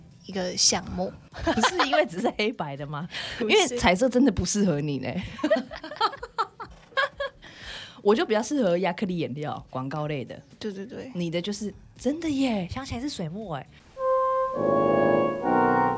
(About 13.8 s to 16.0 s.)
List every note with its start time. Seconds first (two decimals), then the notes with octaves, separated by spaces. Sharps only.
13.99 C5
14.54 G#1 D2 A#2 E3 C#5
15.42 B1 B2 D#3 C4 F#4 A#4